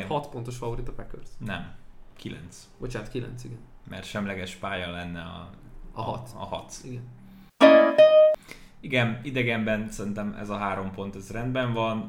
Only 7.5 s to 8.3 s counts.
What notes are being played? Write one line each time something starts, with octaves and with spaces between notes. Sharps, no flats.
A3 A#3 C#4 E4 D5 D#5
D#5